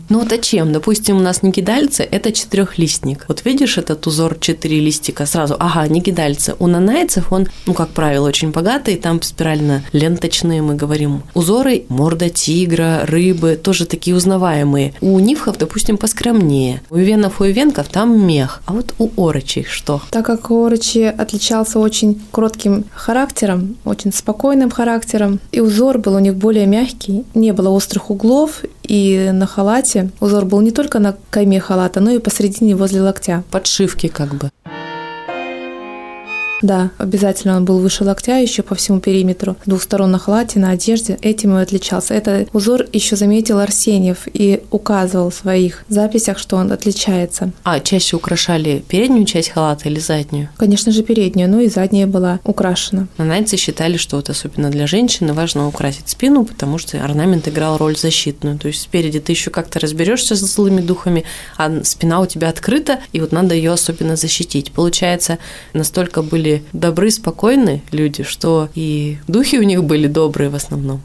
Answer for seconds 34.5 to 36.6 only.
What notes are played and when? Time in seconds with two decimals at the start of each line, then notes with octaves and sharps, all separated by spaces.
34.66 E3 D4 A#4
35.28 C4 F4 C5 D#5 F5
35.76 G#3
36.26 A4 D#6